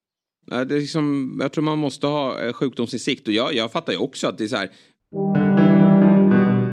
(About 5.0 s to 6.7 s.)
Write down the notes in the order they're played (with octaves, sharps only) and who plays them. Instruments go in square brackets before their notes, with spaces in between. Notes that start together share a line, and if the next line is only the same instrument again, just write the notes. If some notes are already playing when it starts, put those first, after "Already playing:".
[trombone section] G2 D#3 G3
[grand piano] D3
E3
E3
F3
B2